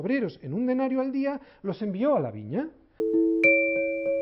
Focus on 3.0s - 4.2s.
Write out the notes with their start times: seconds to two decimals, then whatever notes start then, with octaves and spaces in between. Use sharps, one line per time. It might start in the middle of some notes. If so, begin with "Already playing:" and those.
Already playing: E4 A4
3.14 E4
3.44 C#5 D7
3.76 C#5
4.06 C#5